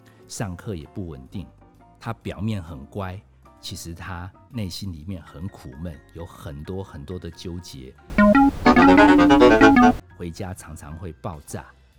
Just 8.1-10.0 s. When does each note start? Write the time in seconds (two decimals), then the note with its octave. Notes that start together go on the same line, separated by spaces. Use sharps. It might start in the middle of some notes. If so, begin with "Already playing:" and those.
8.18 G#3
8.35 C#4
8.66 D2 D3 B3
8.76 F2 F3 B3
8.82 C#4
8.87 F#2 F#3
8.97 G#2 G#3 D4
9.08 F#2 F#3
9.18 F2 F3
9.30 C#3
9.41 B2
9.50 A2
9.61 A2 C#4
9.76 B3
9.83 A2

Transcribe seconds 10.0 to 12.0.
回家常常会爆炸。”